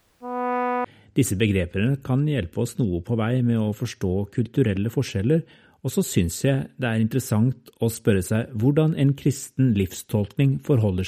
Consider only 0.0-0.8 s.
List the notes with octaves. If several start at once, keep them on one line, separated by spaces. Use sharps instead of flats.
B3